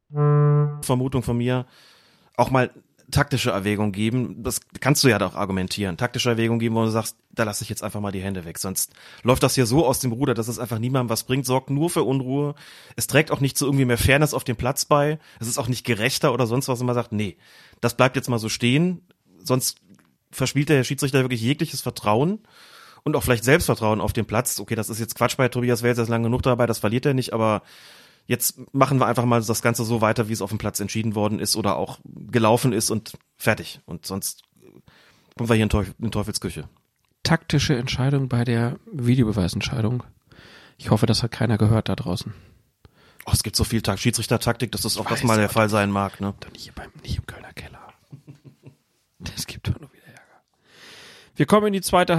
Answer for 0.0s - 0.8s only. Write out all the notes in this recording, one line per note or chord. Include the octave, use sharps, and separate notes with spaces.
D3